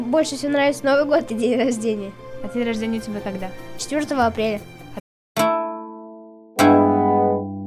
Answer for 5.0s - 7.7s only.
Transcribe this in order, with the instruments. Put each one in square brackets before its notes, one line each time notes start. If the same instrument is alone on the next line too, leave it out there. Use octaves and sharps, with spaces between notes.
[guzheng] A3 E4
[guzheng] G2 E4 G#5 [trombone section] G#3 B3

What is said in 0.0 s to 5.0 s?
больше всего нравится Новый год и день рождения. А день рождения у тебя когда? 4 апреля. А